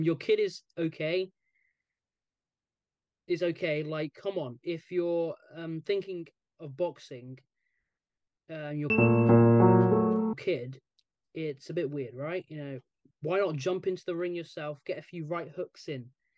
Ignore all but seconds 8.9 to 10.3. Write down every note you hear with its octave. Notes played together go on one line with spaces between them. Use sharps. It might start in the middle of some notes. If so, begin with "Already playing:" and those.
Already playing: A3 E7
A#2
A#2
F#3
A3